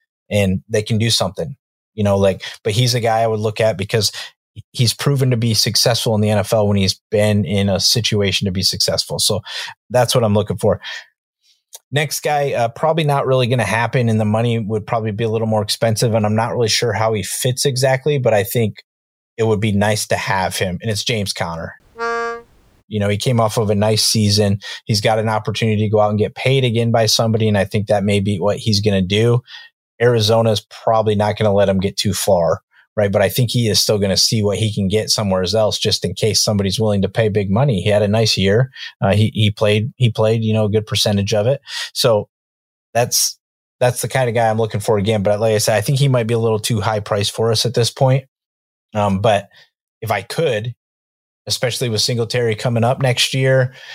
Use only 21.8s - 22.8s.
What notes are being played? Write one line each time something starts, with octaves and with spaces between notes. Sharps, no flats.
A#3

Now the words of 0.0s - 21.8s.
and they can do something, you know, like, but he's a guy I would look at because he's proven to be successful in the NFL when he's been in a situation to be successful. So that's what I'm looking for. Next guy, uh, probably not really going to happen, and the money would probably be a little more expensive. And I'm not really sure how he fits exactly, but I think it would be nice to have him. And it's James Conner.